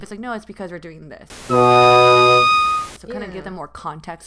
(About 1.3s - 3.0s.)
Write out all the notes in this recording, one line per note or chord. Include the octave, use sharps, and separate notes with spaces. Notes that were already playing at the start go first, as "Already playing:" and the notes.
B2 D#6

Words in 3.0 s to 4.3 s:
So kind of give them more context.